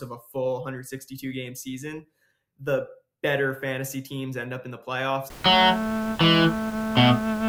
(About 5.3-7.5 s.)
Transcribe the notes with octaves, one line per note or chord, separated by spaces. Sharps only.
F#3 A3
E3 G#3
A3
A3
B2